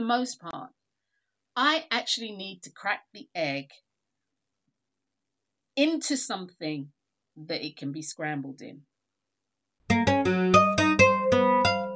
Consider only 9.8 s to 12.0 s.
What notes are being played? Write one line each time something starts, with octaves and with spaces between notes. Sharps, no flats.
A#3
C#4
F#3
D#5
D#4
C5
B3
F5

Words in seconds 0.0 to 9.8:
most part, I actually need to crack the egg into something that it can be scrambled in.